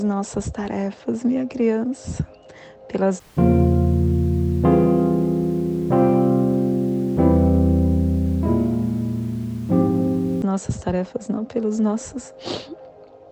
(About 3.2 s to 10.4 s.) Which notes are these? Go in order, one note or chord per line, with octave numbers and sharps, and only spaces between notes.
E2 C#3 F3 A#3 F4
E3 G3 C4 F4 G#4
C3 G3 C4 F4
E2 E3 G3 C4 E4
A#2 G#3 E4
G#2 F3 C4 G4